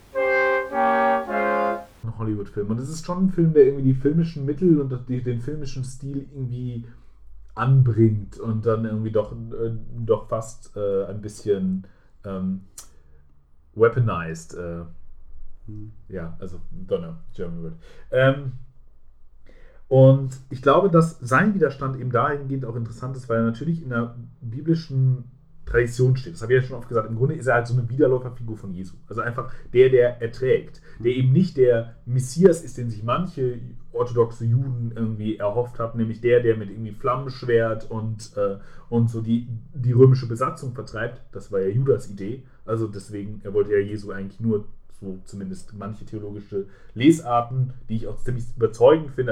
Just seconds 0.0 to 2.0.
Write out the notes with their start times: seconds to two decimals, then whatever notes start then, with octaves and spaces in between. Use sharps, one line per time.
0.15 C#4 G4 C5
0.71 A#3 C#4 G4 C#5 G5
1.26 G#3 C#4 F4 C5 F5